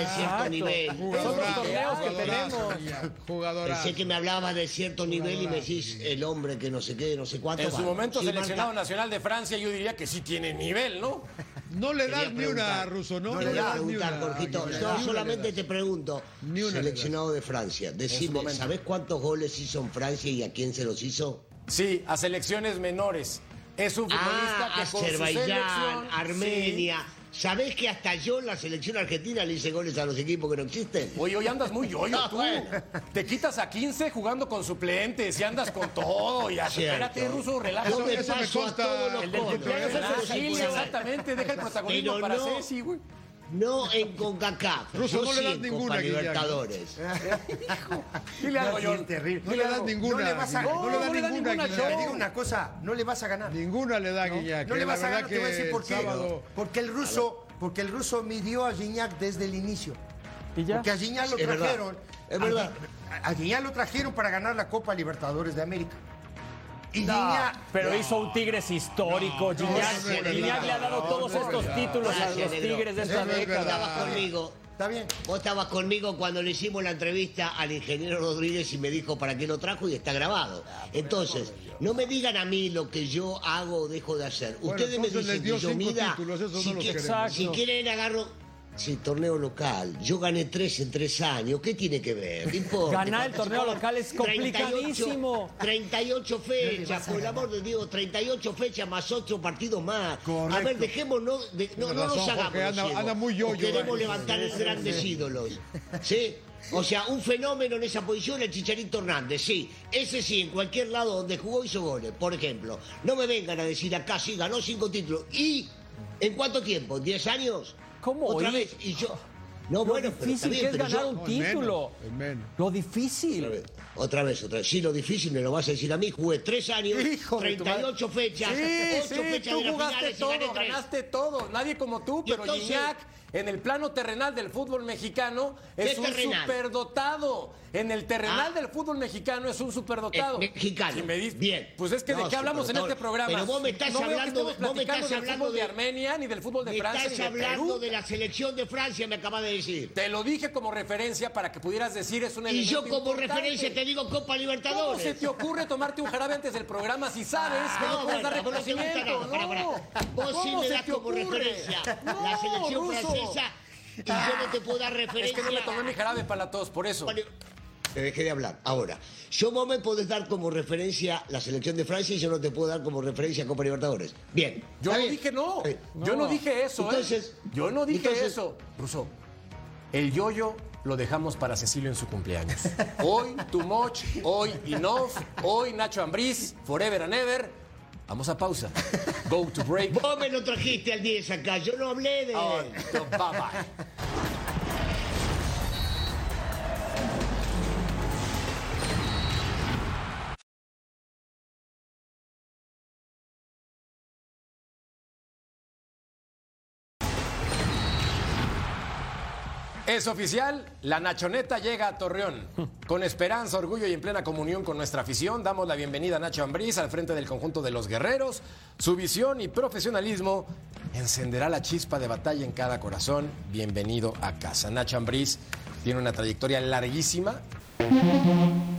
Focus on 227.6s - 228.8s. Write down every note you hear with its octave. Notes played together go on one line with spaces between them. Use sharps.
A#2
C4
F3
C#4
F3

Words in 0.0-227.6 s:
cierto nivel. Son los Jugadorazo, torneos que tenemos. Gignac, jugadorazo. Pensé que me hablabas de cierto nivel y me decís el hombre que no sé qué, no sé cuánto. En su momento sí, seleccionado nacional de Francia, yo diría que sí tiene nivel, ¿no? No le das ni una. Ruso, ¿no? No le le voy a das ni preguntar, una. Jorgito. Ni solamente te pregunto. Ni una Seleccionado de Francia. Decime. ¿sabés cuántos goles hizo en Francia y a quién se los hizo? Sí, a selecciones menores. Es un futbolista Ah, que con su Azerbaiyán, selección... Armenia. ¿Sabés que hasta yo en la selección argentina le hice goles a los equipos que no existen? Oye, hoy andas muy yoyo tú. Bueno. Te quitas a 15 jugando con suplentes y andas con todo. Y así, espérate, ruso, relájate. Yo me eso me paso consta. a todos los El del cumpleaños es Cecilia, exactamente. Deja el protagonismo Pero para no. Ceci, güey. No en CONCACAF. Ruso, Yo no le das ninguna, Copa Guiñac. Libertadores. Terrible. No le das No ninguna. le vas a, Guiñac. no, No le da no le da ninguna, ninguna. Guiñac. Te digo una cosa, no le vas a ganar. Ninguna le da Guiñac. No le vas a ganar, te voy a decir por qué. sábado- Porque el ruso, porque el ruso midió a Gignac desde el inicio. Y ya. Porque a Gignac lo Es verdad. trajeron. Es verdad. A, a Gignac lo trajeron para ganar la Copa Libertadores de América. Y No, Gignac- pero hizo un Tigres histórico. Gignac, no, no, Gignac no, le ha dado no, todos estos no, títulos a los. Tigres de esta Es. Vos estabas década. conmigo. Está bien. Vos estabas conmigo cuando le hicimos la entrevista al ingeniero Rodríguez y me dijo para qué lo trajo y está grabado. Entonces, no me digan a mí lo que yo hago o dejo de hacer. Bueno, Ustedes me dicen que yo mida. títulos, esos no si, que- si quieren agarro. Sí, torneo local. Yo gané tres en tres años. ¿Qué tiene que ver? No importa. Ganar el torneo local es 38 complicadísimo. 38 fechas, por el amor de Dios, 38 fechas más otro partido más. A Correcto. ver, dejémonos, de- no, Tienes no nos hagamos. Anda- anda muy yo-yo, O Queremos Dani. levantar grandes ídolos. ¿Sí? O sea, un fenómeno en esa posición, el Chicharito Hernández, sí. Ese sí, en cualquier lado donde jugó hizo goles. Por ejemplo, no me vengan a decir acá sí, ganó cinco títulos. ¿Y en cuánto tiempo? ¿En ¿10 años? ¿Cómo? Otra vez. Y yo. No, Lo bueno, pero difícil bien, que es pero yo- ganar un No, es menos, título. es menos. Lo Otra difícil. vez, otra vez, otra vez. Sí, lo difícil me lo vas a decir a mí. Jugué tres años, Hijo de tu 38 madre. fechas, Sí, 8 sí, fechas tú de jugaste finales todo, gané ganaste todo. Nadie como tú, pero entonces- Gignac, en el plano terrenal del fútbol mexicano, es ¿Qué un terrenal? superdotado. En el terrenal Ah. del fútbol mexicano es un superdotado. Eh, mexicano. Si me dices- Bien. Pues es que de No, qué hablamos en este programa. Pero vos me estás no veo que hablando vos me estás del hablando fútbol de de- Armenia, ni del fútbol de Me Francia, estás ni de hablando Perú. de la selección de Francia, me acabas de decir. Te lo dije como referencia para que pudieras decir es un Y yo como importante. referencia te digo Copa ¿Cómo Libertadores. se te ocurre tomarte un jarabe antes del programa si sabes que no, No, puedes bueno, dar no reconocimiento? nada. Pará, pará. No. Vos sí ¿Cómo me das como ocurre? referencia No, la selección Ruso. Y yo no te puedo dar referencia. Es que no me tomé mi jarabe para la tos, por eso. Vale, Te dejé de hablar. Ahora, yo vos me podés dar como referencia la selección de Francia y yo no te puedo dar como referencia Copa Libertadores. Bien. Yo ¿está no bien? dije no. Eh, Yo no dije eso, ¿eh? Entonces, Yo no dije entonces- eso. Ruso, el yoyo lo dejamos para Cecilio en su cumpleaños. Hoy Too Much, hoy Enough, hoy Nacho Ambriz, Forever and Ever. Vamos a pausa. Go to break. Vos me lo trajiste al 10 acá, yo no hablé de Oh, él. no, bye bye. Es oficial, la Nachoneta llega a Torreón. Con esperanza, orgullo y en plena comunión con nuestra afición, damos la bienvenida a Nacho Ambriz al frente del conjunto de los guerreros. Su visión y profesionalismo encenderá la chispa de batalla en cada corazón. Bienvenido a casa. Nacho Ambriz tiene una trayectoria larguísima